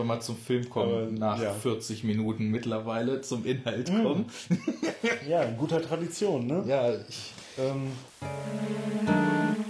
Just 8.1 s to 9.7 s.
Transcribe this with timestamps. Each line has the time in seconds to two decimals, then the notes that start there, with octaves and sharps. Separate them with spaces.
8.22 C#3 G#3 A3 D5
9.07 D#3 F#3 D4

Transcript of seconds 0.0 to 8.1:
mal zum Film kommen, Aber, nach ja. 40 Minuten mittlerweile zum Inhalt mhm. kommen. ja, in guter Tradition, ne? Ja, ich, ähm,